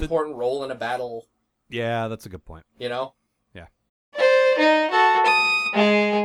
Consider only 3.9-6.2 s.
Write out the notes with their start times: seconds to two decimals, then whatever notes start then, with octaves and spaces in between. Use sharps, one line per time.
4.14 C5 D5
4.59 D#4
4.91 F#4 A4
5.26 D#6
5.74 G#3 G#4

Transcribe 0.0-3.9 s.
important role in a battle. yeah, that's a good point. You know. Yeah,